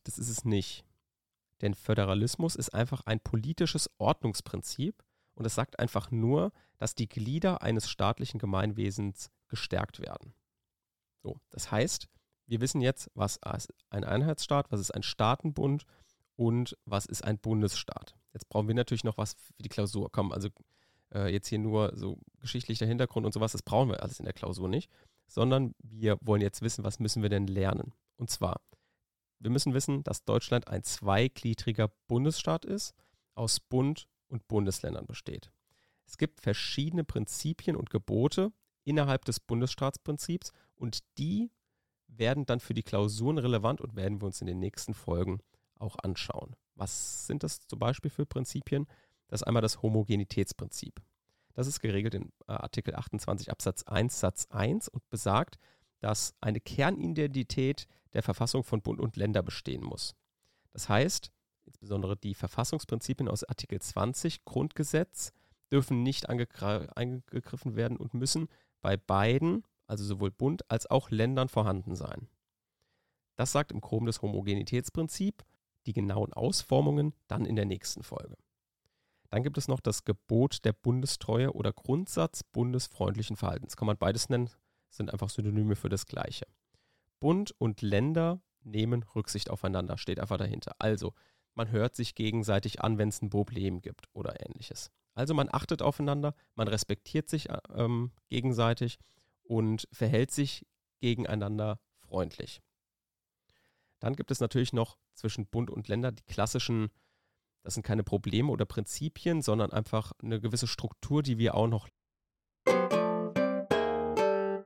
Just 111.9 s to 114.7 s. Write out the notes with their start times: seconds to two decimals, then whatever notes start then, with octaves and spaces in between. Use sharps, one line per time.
112.67 F#3 B3 G4 C5
112.91 F3 A3 D5
113.36 G3 C4 D5
113.71 D#2 D#3 A#3 G#4 E5
114.17 G3 A4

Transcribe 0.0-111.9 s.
Das ist es nicht. Denn Föderalismus ist einfach ein politisches Ordnungsprinzip und es sagt einfach nur, dass die Glieder eines staatlichen Gemeinwesens gestärkt werden. So, das heißt, wir wissen jetzt, was ist ein Einheitsstaat, was ist ein Staatenbund und was ist ein Bundesstaat. Jetzt brauchen wir natürlich noch was für die Klausur. Komm, also äh, jetzt hier nur so geschichtlicher Hintergrund und sowas, das brauchen wir alles in der Klausur nicht, sondern wir wollen jetzt wissen, was müssen wir denn lernen. Und zwar, wir müssen wissen, dass Deutschland ein zweigliedriger Bundesstaat ist, aus Bund und Bundesländern besteht. Es gibt verschiedene Prinzipien und Gebote innerhalb des Bundesstaatsprinzips und die werden dann für die Klausuren relevant und werden wir uns in den nächsten Folgen auch anschauen. Was sind das zum Beispiel für Prinzipien? Das ist einmal das Homogenitätsprinzip. Das ist geregelt in äh, Artikel 28 Absatz 1 Satz 1 und besagt, dass eine Kernidentität der Verfassung von Bund und Länder bestehen muss. Das heißt, insbesondere die Verfassungsprinzipien aus Artikel 20 Grundgesetz dürfen nicht angegriffen werden und müssen bei beiden, also sowohl Bund als auch Ländern vorhanden sein. Das sagt im Groben das Homogenitätsprinzip, die genauen Ausformungen dann in der nächsten Folge. Dann gibt es noch das Gebot der Bundestreue oder Grundsatz bundesfreundlichen Verhaltens. Kann man beides nennen, sind einfach Synonyme für das Gleiche. Bund und Länder nehmen Rücksicht aufeinander, steht einfach dahinter. Also, man hört sich gegenseitig an, wenn es ein Problem gibt oder ähnliches. Also man achtet aufeinander, man respektiert sich ähm, gegenseitig und verhält sich gegeneinander freundlich. Dann gibt es natürlich noch zwischen Bund und Länder die klassischen das sind keine Probleme oder Prinzipien, sondern einfach eine gewisse Struktur, die wir auch noch